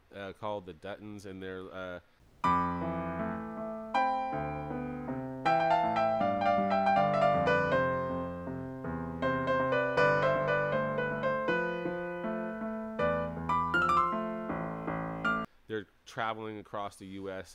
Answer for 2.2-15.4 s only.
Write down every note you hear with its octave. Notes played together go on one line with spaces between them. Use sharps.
F2 B5 D6
E3
A3
A3
C4 G5 B5
D2
B3
C3
E3 E5 G5
G5
F5 A5
A2
E5 G5
G2 D5 F5
G5
D5 F5
G3
E5 G5
G5
G1 D5 F5
E5
D5 F5
F2
B4 D5
C3 C5
F2
C3
E2
C3 C5
C5
C3
B4 D5
G1 B4 D5
C5 E5
G1
B4 D5
A3 C5
B4
A3
C5
F3 B4
F3
A3
A3
E2 B4 D5
E2
B5 D6
F3 F6
E6
D6
C6 E6
A3
A1
A1
A3 D6 F6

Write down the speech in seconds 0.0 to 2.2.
uh, called the Duttons, and they're uh,